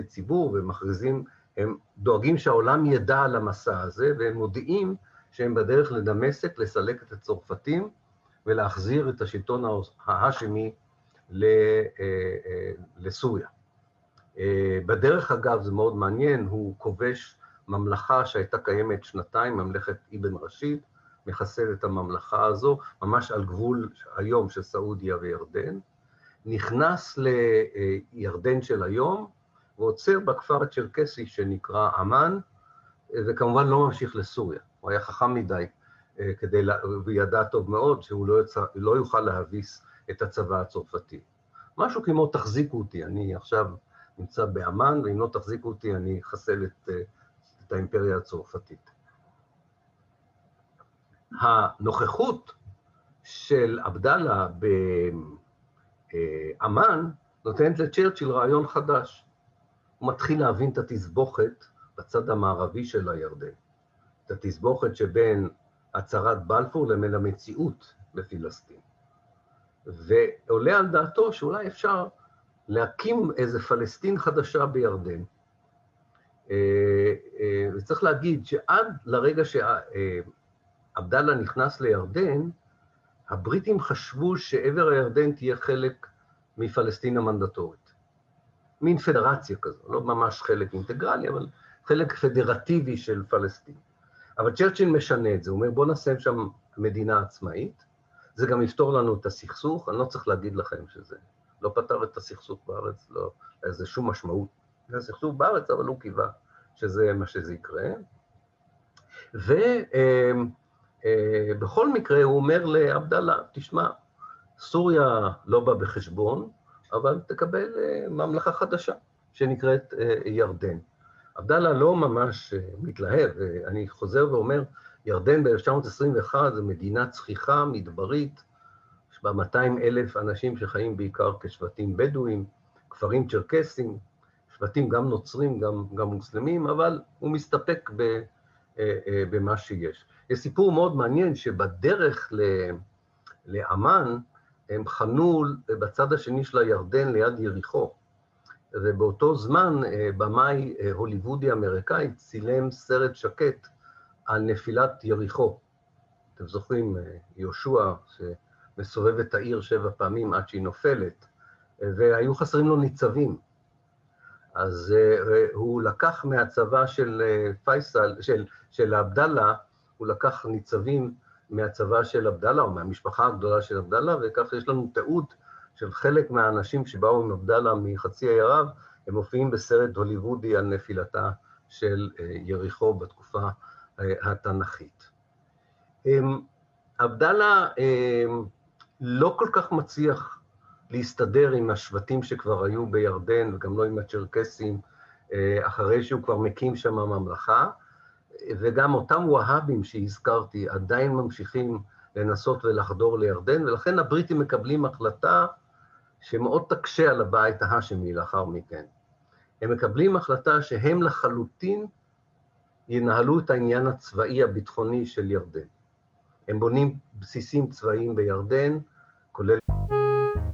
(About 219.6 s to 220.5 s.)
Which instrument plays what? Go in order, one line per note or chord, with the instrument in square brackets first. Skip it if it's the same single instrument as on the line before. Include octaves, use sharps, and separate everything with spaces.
[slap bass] G1
[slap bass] C3 [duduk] G#4
[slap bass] D#2 G#2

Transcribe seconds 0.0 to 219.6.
ציבור ומכריזים, הם דואגים שהעולם ידע על המסע הזה, והם מודיעים שהם בדרך לדמשק, לסלק את הצרפתים ולהחזיר את השלטון ההאשמי אה, אה, לסוריה. אה, בדרך, אגב, זה מאוד מעניין, הוא כובש ממלכה שהייתה קיימת שנתיים, ממלכת אבן ראשיד, מחסל את הממלכה הזו, ממש על גבול היום של סעודיה וירדן, נכנס לירדן של היום, ועוצר בכפר הצ'רקסי שנקרא עמאן, וכמובן לא ממשיך לסוריה. הוא היה חכם מדי, אה, כדי, וידע טוב מאוד שהוא לא, יצא, לא יוכל להביס את הצבא הצרפתי. משהו כמו תחזיקו אותי, אני עכשיו נמצא באמ"ן, ואם לא תחזיקו אותי אני אחסל את, אה, את האימפריה הצרפתית. הנוכחות של עבדאללה אמ"ן נותנת לצ'רצ'יל רעיון חדש. הוא מתחיל להבין את התסבוכת בצד המערבי של הירדן, את התסבוכת שבין הצהרת בלפור לבין המציאות בפילסטין. ועולה על דעתו שאולי אפשר להקים איזה פלסטין חדשה בירדן. אה, אה, וצריך להגיד שעד לרגע שעבדאללה נכנס לירדן, הבריטים חשבו שעבר הירדן תהיה חלק מפלסטין המנדטורית. מין פדרציה כזו, לא ממש חלק אינטגרלי, אבל חלק פדרטיבי של פלסטין. אבל צ'רצ'יל משנה את זה, הוא אומר, בואו נעשה שם מדינה עצמאית, זה גם יפתור לנו את הסכסוך, אני לא צריך להגיד לכם שזה לא פתר את הסכסוך בארץ, לא לזה שום משמעות. זה סכסוך בארץ, אבל הוא קיווה שזה מה שזה יקרה. ו... אה, אה, בכל מקרה, הוא אומר לעבדאללה, תשמע, סוריה לא בא בחשבון, אבל תקבל אה, ממלכה חדשה שנקראת אה, ירדן. עבדאללה לא ממש מתלהב, אני חוזר ואומר ירדן ב-1921 זו מדינה צחיחה, מדברית, יש בה 200 אלף אנשים שחיים בעיקר כשבטים בדואים, כפרים צ'רקסים, שבטים גם נוצרים, גם, גם מוסלמים, אבל הוא מסתפק ב, אה, אה, במה שיש. יש סיפור מאוד מעניין שבדרך לאמן, הם חנו בצד השני של הירדן ליד יריחו, ובאותו זמן אה, במאי הוליוודי אמריקאי צילם סרט שקט על נפילת יריחו. אתם זוכרים, יהושע, שמסובב את העיר שבע פעמים עד שהיא נופלת, והיו חסרים לו ניצבים. אז uh, הוא לקח מהצבא של uh, פייסל, של, של עבדאללה, הוא לקח ניצבים מהצבא של עבדאללה, או מהמשפחה הגדולה של עבדאללה, וכך יש לנו תיעוד של חלק מהאנשים שבאו עם עבדאללה מחצי האי ערב, הם מופיעים בסרט הוליוודי על נפילתה של uh, יריחו בתקופה uh, התנ"כית. Um, עבדאללה um, לא כל כך מצליח להסתדר עם השבטים שכבר היו בירדן, וגם לא עם הצ'רקסים, אה, אחרי שהוא כבר מקים שם ממלכה, וגם אותם והאבים שהזכרתי עדיין ממשיכים לנסות ולחדור לירדן, ולכן הבריטים מקבלים החלטה שמאוד תקשה על הבית ההאשמי לאחר מכן. הם מקבלים החלטה שהם לחלוטין ינהלו את העניין הצבאי הביטחוני של ירדן. הם בונים בסיסים צבאיים בירדן, כולל